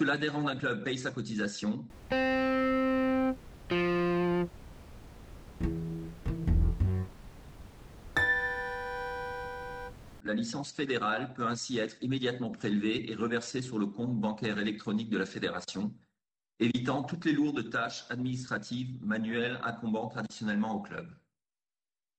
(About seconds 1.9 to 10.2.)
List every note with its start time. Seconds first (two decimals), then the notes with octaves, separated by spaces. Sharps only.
2.12 C4
3.71 F3
5.60 E2 E3
6.26 D#3 E3
6.47 E1 B1
6.80 F#2
8.17 B4 G5 A6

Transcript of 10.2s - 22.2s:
la licence fédérale peut ainsi être immédiatement prélevée et reversée sur le compte bancaire électronique de la fédération, évitant toutes les lourdes tâches administratives manuelles incombant traditionnellement au club.